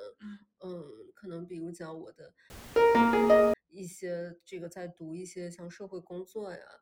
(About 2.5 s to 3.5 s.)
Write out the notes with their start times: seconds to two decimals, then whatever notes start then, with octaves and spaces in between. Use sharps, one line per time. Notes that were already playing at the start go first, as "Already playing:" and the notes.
2.76 A#4
2.95 A#3
3.13 G#4
3.30 D#5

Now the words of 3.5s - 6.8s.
一些这个在读一些像社会工作呀，